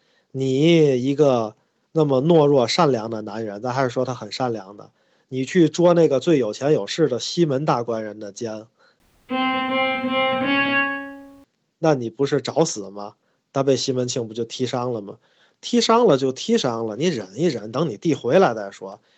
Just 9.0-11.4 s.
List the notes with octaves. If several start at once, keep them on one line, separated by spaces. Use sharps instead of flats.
C4
C4
C4
C#4